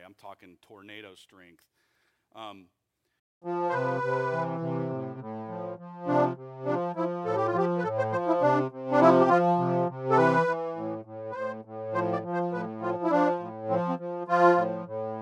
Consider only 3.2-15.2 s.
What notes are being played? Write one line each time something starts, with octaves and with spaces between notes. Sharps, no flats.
F3
C5
C3 B4
C3
E3
C3
A2
A2
F3
F3
C3 D4
C3
F3 D4
F3 E4
A2 A4
G4
F4
F3 G4
B4
A2 A4
C5
F3 C5
E4
C3 D4
C3
D4
F3 E4
G4
F3 F4
C3
C3
A4
E3 B4
E3
A2
A2
B4
A2 C5
A2
F3 C5
D5
F3
C5
A2 B4
F3 F4
E4
F3 D4
A2
F3 C4
C4
F3
F3 F4
A2
A2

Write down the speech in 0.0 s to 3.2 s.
I'm talking tornado strength. Um,